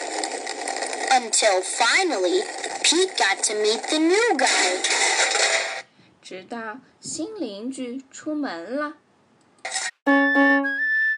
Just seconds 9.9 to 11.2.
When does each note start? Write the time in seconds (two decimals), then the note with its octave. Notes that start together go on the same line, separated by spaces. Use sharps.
10.07 C#4 A6
10.35 C#4
10.64 G#6
10.79 A6